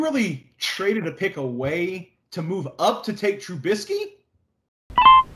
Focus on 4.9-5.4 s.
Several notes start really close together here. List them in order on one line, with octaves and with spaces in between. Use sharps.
B5 A5 C6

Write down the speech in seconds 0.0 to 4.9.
really traded a pick away to move up to take Trubisky?